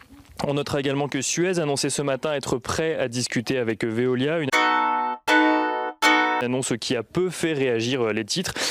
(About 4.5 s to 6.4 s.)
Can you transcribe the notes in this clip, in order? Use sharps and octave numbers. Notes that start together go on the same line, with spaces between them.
B3 D#4 F#4 A4
B3 D#4 F#4 A4
B3 D#4 F#4 A4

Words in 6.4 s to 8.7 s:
annonce qui a peu fait réagir les titres,